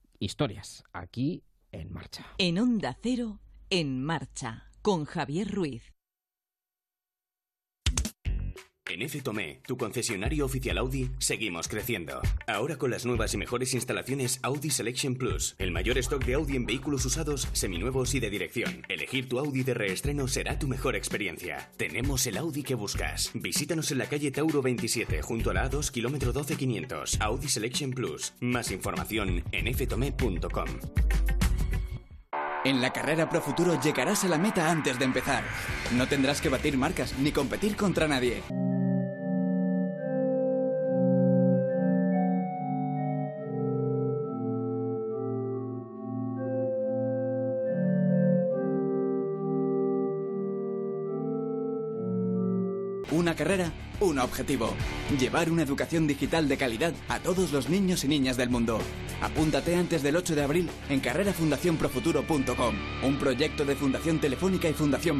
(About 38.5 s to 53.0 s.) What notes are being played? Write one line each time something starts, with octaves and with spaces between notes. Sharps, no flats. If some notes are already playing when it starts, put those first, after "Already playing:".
Already playing: C3 F#3 C4 D#5
D5
D#3 F#3 C4 D5
D#3 G3 C4 C5
C3 F#3 C4
D#3 F#3 C4 D5
F#5
D3 G3 C4
D#5
C3 D#3 G3 C4 A4
A#2 A3 C4 A4
A#2 A3 C4 G4
F#4
A#2 A3 C4
C5
A#2 A3 C4
D3 F#3 A#3 D5
C5
D#3 G3 C4 G4
D#3 G3 C4 G4
D#3 G3 A#3
D#3 A3 C4 A4
A#2 F#3 A#3 A4
G4